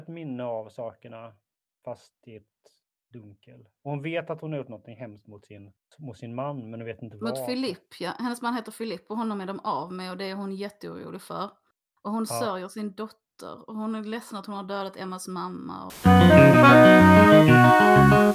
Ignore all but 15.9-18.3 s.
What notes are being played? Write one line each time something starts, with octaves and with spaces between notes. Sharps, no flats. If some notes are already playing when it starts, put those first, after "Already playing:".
F#2 B3
F3
D#4
C#3
B2 D#4
C#4
B3 D#4
F#3
F#2
G#3
D#3
B2 F#4
D#4
G#3
C#2
G#3